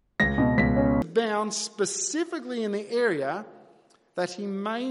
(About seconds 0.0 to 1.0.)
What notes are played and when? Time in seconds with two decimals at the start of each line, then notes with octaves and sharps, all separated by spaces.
0.20 C#2 A#6
0.38 B2
0.57 C#2 B6
0.76 C#4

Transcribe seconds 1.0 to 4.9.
bound specifically in the area that he may